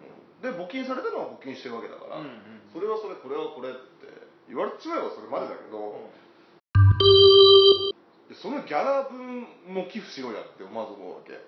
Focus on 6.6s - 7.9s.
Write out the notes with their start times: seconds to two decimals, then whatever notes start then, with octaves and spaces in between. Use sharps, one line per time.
6.75 G2
7.00 G4